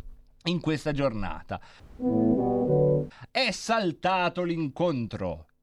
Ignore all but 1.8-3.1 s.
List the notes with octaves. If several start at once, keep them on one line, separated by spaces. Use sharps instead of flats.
A2 E3 B3
B2 G3 B3
D3 F#3 B3 F#4 B4